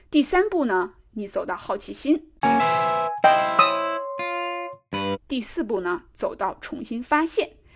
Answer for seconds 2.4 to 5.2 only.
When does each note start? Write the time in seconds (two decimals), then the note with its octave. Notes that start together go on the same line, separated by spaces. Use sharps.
2.43 A#3 C#4 F#4 G#5
2.60 B4 C5 E5
3.24 E4 C5 D#5 G5
3.59 C#5 C6 D#6 E6
4.19 F4
4.93 G2 B4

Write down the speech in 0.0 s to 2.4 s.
第三步呢，你走到好奇心。